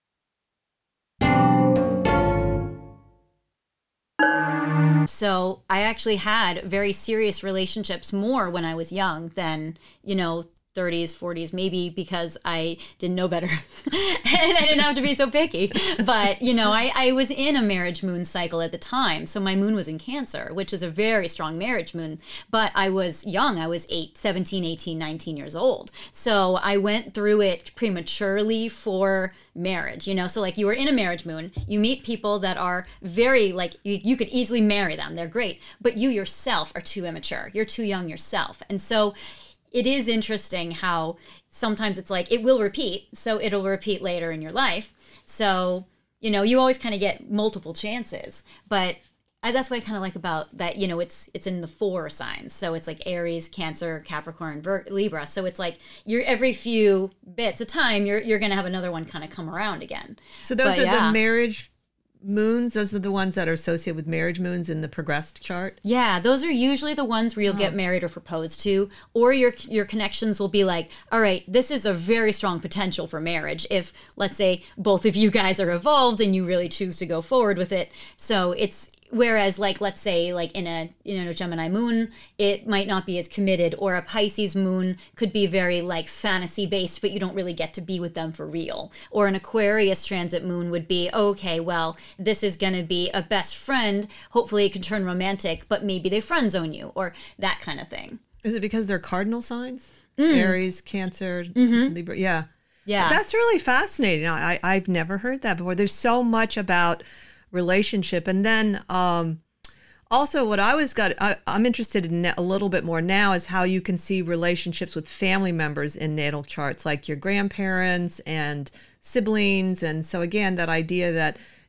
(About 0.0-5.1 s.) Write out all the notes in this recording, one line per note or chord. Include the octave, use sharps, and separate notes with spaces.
B2 E3 F#3 G3 C4 D4
F#2 A#3
G#1 F#2 D3 C#4 F4 A4
D#3 D4 D#4 C#5